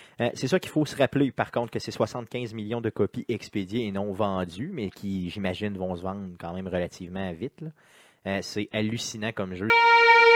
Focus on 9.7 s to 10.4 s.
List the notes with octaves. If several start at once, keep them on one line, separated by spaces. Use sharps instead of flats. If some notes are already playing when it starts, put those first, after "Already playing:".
Already playing: A#4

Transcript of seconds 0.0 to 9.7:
Euh, c'est ça qu'il faut se rappeler, par contre, que c'est 75 millions de copies expédiées et non vendues, mais qui, j'imagine, vont se vendre quand même relativement vite. Euh, c'est hallucinant comme jeu.